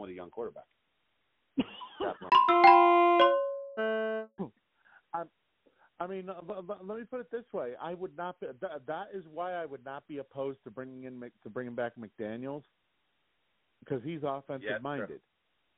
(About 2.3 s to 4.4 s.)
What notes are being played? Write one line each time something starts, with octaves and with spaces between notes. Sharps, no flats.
B5 C6
F4 E6
G5 B5
C#5 C6
A3